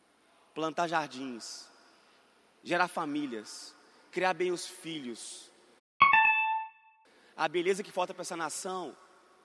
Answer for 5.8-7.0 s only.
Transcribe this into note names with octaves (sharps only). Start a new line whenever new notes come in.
C#6
A5
A5